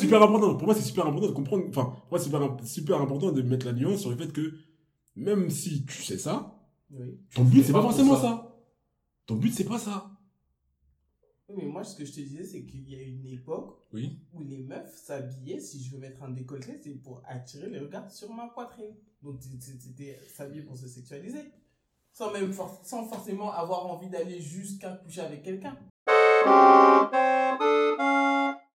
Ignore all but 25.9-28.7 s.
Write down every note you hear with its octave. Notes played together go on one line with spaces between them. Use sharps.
A4 C5 C#5 D#5 F#5
G#3 C4 C#4 F#4 G4
C4 C5 C#5
D4 A4 D#6
C#4 F5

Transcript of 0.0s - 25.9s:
super important. Pour moi c'est super important de comprendre. Enfin, pour moi c'est super super important de mettre la nuance sur le fait que même si tu sais ça, Oui. ton but c'est pas forcément ça. ça. Ton but, c'est pas ça. Oui, Mais moi, ce que je te disais, c'est qu'il y a une époque Oui. où les meufs s'habillaient, si je veux mettre un décolleté, c'est pour attirer les regards sur ma poitrine. Donc, c'était s'habiller pour se sexualiser. Sans même for- sans forcément avoir envie d'aller jusqu'à coucher avec quelqu'un.